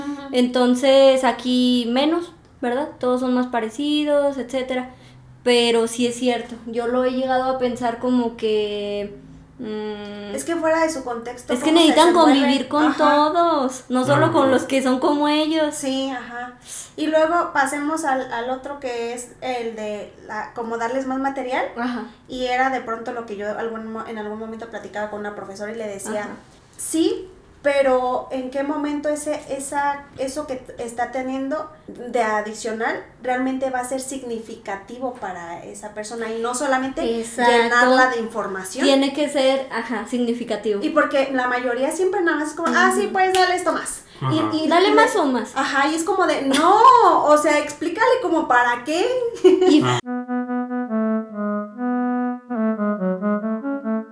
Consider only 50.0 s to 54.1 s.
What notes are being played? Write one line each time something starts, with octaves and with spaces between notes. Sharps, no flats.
B3
B3
B3
B3
A3
G#3
B3
B3
A3
G#3
F#3
G#3
A3
C#4
A3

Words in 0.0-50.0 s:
Entonces aquí menos, ¿verdad? Todos son más parecidos, etcétera. Pero sí es cierto, yo lo he llegado a pensar como que... mm, Es que fuera de su contexto. es que necesitan convivir con Ajá. todos, no solo con los que son como ellos. Sí, ajá. Y luego pasemos al, al otro que es el de la, como darles más material. Ajá. Y era de pronto lo que yo algún, en algún momento platicaba con una profesora y le decía, Ajá. sí, pero ¿en qué momento ese, esa, eso que está teniendo de adicional realmente va a ser significativo para esa persona y no solamente Exacto. llenarla de información? Tiene que ser, ajá, significativo. Y porque la mayoría siempre nada más es como, ah, sí, pues dale esto más. Y, Dale y- más o más. Ajá, y es como de, no, o sea, explícale como para qué, Y,